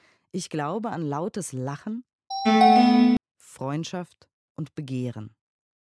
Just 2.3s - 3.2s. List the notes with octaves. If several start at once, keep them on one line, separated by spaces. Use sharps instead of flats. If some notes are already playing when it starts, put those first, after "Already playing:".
Already playing: G5
A3
F#5
B3